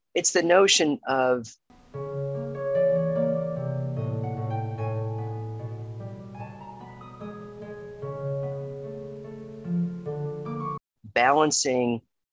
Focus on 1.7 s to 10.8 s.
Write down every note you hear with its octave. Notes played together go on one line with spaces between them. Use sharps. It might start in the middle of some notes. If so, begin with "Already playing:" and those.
Already playing: B3
C#3
A#3
C#5
E3 D5
C#5
A#3 D5
C3
A2 D#5
F#5
A2
G5
A2 G#5
B3
B2
G3
G#5
B2 A5
A#5
B3 B5
D#6
G#3 D#6
G#3
C#3
B3
A3
A3
F3
D3
A#3 D6
C#6